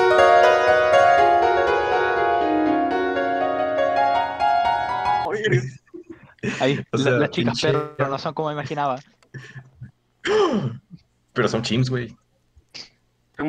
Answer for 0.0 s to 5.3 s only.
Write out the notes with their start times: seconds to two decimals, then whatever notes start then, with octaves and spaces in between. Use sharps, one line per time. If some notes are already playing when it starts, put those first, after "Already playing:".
Already playing: F#4 A#4
0.11 D#5
0.18 C#5 F5
0.43 B4 D#5
0.67 D#5 F#5
0.92 C#5 F5
1.18 F4 G#4
1.42 F#4 A#4
1.57 C#5
1.67 G#4 B4
1.92 F#4 A#4
2.16 F4 G#4
2.41 D#4
2.66 C#4 F4
2.91 F#4 A#4
3.15 C#5 F5
3.41 D#5 F#5
3.59 D#5 F#5
3.77 C#5 F5
3.96 F5 G#5
4.15 F#5 A#5
4.40 F5 G#5
4.65 F#5 A#5
4.89 B5
5.05 G#5 B5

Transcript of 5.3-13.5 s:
verga. Ahí, O sea, las chicas pinche- perros no son como imaginaba. pero son chins, güey. Son